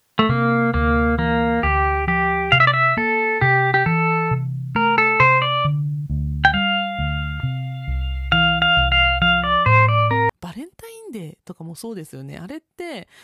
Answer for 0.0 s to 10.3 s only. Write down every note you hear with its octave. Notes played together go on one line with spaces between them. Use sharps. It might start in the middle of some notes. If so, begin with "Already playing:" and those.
A3
C3 A#3
D2 A#3
E3 A#3
D2 G4
F3 G4
C3 F5
E5
D5
E5
A#3 A4
C3 G4
G4
E3 A4
C3
A3 A#4
A4
C3 C5
D5
D3
D2
G5
G3 F5
D2
C3
C2
E3 F5
F5
C2
F5
F3 F5
D5
A2 C5
D5
C4 A#4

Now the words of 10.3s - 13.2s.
バレンタインデーとかもそうですよね。あれって、